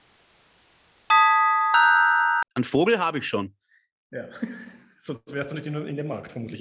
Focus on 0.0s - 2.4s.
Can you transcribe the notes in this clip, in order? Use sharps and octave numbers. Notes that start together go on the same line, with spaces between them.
A5 D#6 G#6 B6
A#5 E6 F#6 G6 F7